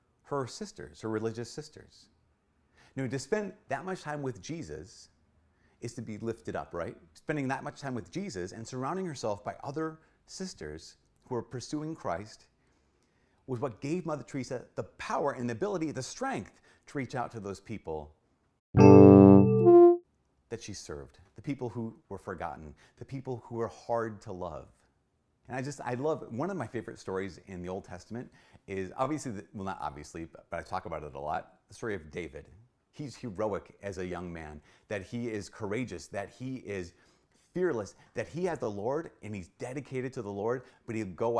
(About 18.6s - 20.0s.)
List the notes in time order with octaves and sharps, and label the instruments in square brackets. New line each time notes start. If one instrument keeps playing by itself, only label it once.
[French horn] G2 [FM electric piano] B2 G3 A4
[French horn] F4